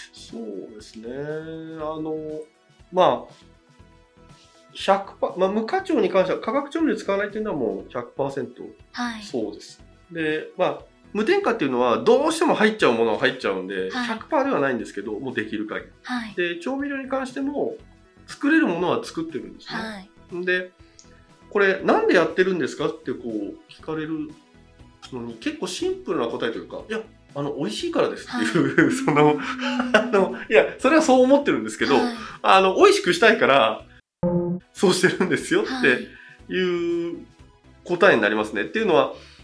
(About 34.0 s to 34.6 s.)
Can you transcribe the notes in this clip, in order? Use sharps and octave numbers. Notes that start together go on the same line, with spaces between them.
F3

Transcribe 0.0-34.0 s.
そうですね。あの、まあ、100%、まあ、無課長に関しては化学調味料使わないっていうのはもう100% はい。そうです。で、まあ、無添加っていうのはどうしても入っちゃうものは入っちゃうんで、はい100%ではないんですけど、もうできる限り。はい。で、調味料に関しても作れるものは作ってるんですね。はい。で、これなんでやってるんですかってこう聞かれるのに結構シンプルな答えというか、いや、あの、美味しいからですっていう、その、あの、いや、それはそう思ってるんですけど、はいあの、美味しくしたいから、